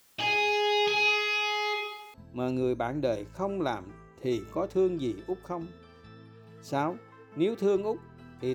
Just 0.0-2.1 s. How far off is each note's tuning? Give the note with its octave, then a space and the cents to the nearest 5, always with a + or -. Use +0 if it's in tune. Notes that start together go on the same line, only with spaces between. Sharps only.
G#4 +0
G#4 +15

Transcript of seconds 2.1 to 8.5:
mà người bạn đời không làm thì có thương gì út không? 6. Nếu thương út thì